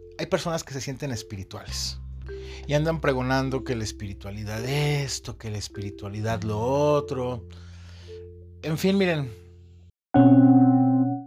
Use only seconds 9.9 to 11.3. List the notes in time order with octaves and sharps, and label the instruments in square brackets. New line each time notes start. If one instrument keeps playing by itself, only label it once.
[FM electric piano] B2 C#4 F#5 [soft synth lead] C4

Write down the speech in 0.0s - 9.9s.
hay personas que se sienten espirituales y andan pregonando que la espiritualidad esto, que la espiritualidad lo otro. En fin, miren,